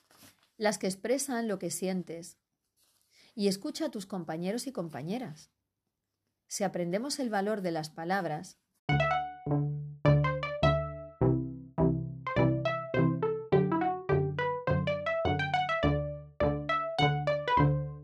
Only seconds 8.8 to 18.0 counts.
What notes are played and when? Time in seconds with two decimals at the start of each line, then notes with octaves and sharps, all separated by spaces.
8.89 D2 D3 F#5
9.00 E5
9.11 F#5
9.46 D2 D3
10.05 D2 D3 D5
10.24 C5
10.43 D5
10.63 D2 D3 E5
11.21 C2 C3 E3
11.78 C2 C3 E3
12.27 C5
12.36 C2 C3 E3 D5
12.65 E5
12.94 C2 C3 E3 C5
13.23 A4
13.52 F#2 D3 G4
13.72 E4
13.81 F#4
14.09 F#2 D3 G4
14.39 B4
14.67 F#2 D3 C5
14.87 D5
15.06 E5
15.25 F#2 D3 F#5
15.39 G5
15.54 F#5
15.69 E5
15.83 D2 D3 D5
16.40 D2 D3 D5
16.69 E5
16.99 D2 D3 F#5
17.27 D5
17.48 B4
17.57 D2 D3 C5